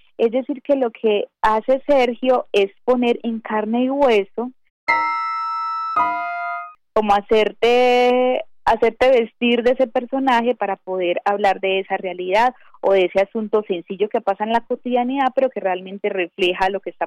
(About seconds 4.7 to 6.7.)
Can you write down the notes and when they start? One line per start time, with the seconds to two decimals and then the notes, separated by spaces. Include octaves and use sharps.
4.88 A#5 E6 B6 C7
5.96 F5 B5 D#6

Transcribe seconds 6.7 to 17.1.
como hacerte hacerte vestir de ese personaje para poder hablar de esa realidad o de ese asunto sencillo que pasa en la cotidianidad, pero que realmente refleja lo que está